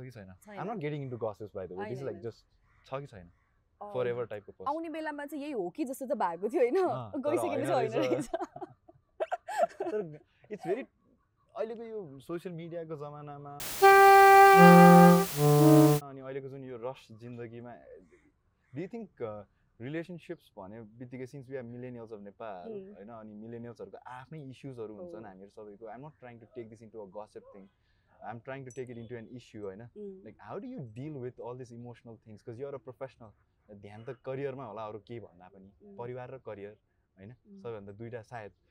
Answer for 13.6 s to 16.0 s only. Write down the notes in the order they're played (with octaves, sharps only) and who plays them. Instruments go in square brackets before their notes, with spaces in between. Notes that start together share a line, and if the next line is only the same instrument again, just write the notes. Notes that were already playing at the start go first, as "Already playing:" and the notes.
[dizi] G4 [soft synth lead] G5
[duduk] F3
D3
[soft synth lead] D#4